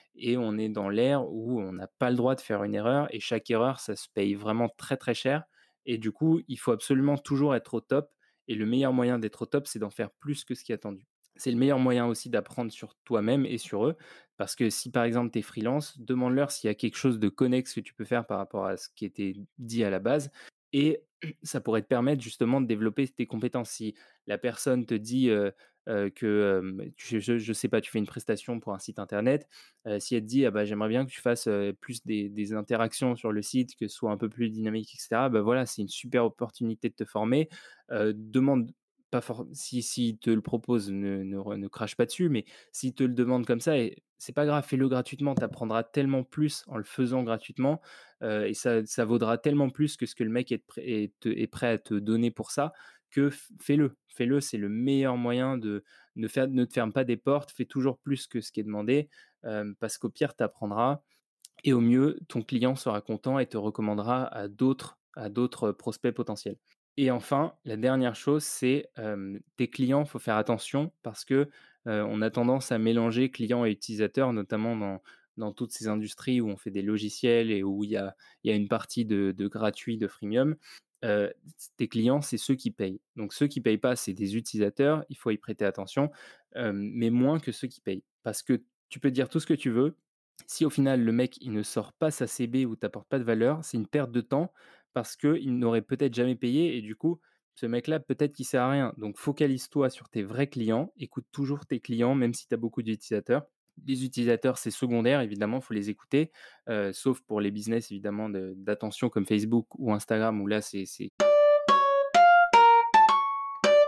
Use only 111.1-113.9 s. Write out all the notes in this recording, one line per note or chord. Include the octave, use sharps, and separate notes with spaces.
D5
C#5
F5
A#4
A5
C#6
D5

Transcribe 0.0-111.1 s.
et on est dans l'ère où on n'a pas le droit de faire une erreur et chaque erreur ça se paye vraiment très très cher et du coup il faut absolument toujours être au top et le meilleur moyen d'être au top c'est d'en faire plus que ce qui est attendu c'est le meilleur moyen aussi d'apprendre sur toi-même et sur eux. Parce que si par exemple tu es freelance, demande-leur s'il y a quelque chose de connexe que tu peux faire par rapport à ce qui était dit à la base. Et ça pourrait te permettre justement de développer tes compétences. Si la personne te dit euh, euh, que, euh, je, ne sais pas, tu fais une prestation pour un site internet, si elle te dit, ah bah, j'aimerais bien que tu fasses plus des, interactions sur le site, que ce soit un peu plus dynamique, etc., bah voilà, c'est une super opportunité de te former. demande si, si te le propose, ne, crache pas dessus, mais s'il te le demande comme ça, c'est pas grave, fais-le gratuitement, tu apprendras tellement plus en le faisant gratuitement, euh, et ça, vaudra tellement plus que ce que le mec est, prêt à te donner pour ça, que fais-le. Fais-le, c'est le meilleur moyen de ne, te ferme pas des portes, fais toujours plus que ce qui est demandé, euh, parce qu'au pire, tu apprendras, et au mieux, ton client sera content et te recommandera à d'autres prospects potentiels. Et enfin, la dernière chose, c'est tes clients, faut faire attention parce que on a tendance à mélanger clients et utilisateurs, notamment dans, toutes ces industries où on fait des logiciels et où il y a, il une partie de, gratuit, de freemium. tes clients, c'est ceux qui payent. Donc ceux qui payent pas, c'est des utilisateurs, il faut y prêter attention, mais moins que ceux qui payent. Parce que tu peux dire tout ce que tu veux, si au final le mec ne sort pas sa CB ou t'apporte pas de valeur, c'est une perte de temps parce qu'il n'aurait peut-être jamais payé et du coup ce mec-là peut-être qu'il sert à rien. Donc focalise-toi sur tes vrais clients, écoute toujours tes clients même si tu as beaucoup d'utilisateurs. Les utilisateurs, c'est secondaire, évidemment, il faut les écouter, euh, sauf pour les business, évidemment, d'attention comme Facebook ou Instagram, où là, c'est